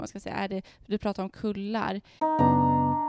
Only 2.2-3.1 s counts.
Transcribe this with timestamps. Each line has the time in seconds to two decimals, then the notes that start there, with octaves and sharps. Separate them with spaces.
2.21 D#4
2.39 F#2 C#3 B3 D4 A#5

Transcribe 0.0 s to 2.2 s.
Man ska säga? Är det, du pratar om kullar.